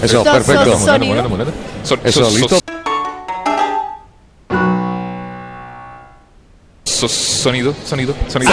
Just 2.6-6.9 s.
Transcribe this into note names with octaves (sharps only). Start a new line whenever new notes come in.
E4
D3 A4 C#6
F#4
F#3
G3 D4 G#4 E5
G4 G#4 A5
B1 F#3 F#4 B5 F#6